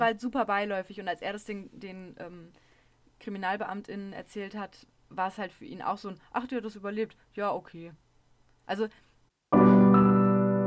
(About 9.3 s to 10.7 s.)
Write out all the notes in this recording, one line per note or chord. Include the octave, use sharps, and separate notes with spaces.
B2 G3 B3 D4 D6
E6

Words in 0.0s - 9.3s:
war halt super beiläufig und als er das den, den ähm, KriminalbeamtInnen erzählt hat, war es halt für ihn auch so ein, ach, der hat das überlebt, ja, okay. Also